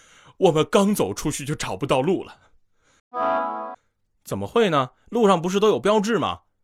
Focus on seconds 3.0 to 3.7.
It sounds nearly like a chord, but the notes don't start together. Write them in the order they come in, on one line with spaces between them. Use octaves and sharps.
B3 E4 A3 C#4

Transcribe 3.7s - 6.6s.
怎么会呢？路上不是都有标志吗？